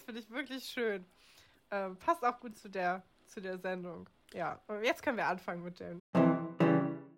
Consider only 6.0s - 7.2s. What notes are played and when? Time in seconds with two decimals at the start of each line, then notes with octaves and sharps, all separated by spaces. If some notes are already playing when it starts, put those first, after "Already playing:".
6.15 F2 C3 E3
6.60 C#3 E3 G3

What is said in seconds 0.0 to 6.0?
finde ich wirklich schön. Ähm, passt auch gut zu der, zu der Sendung. Ja, jetzt können wir anfangen mit der,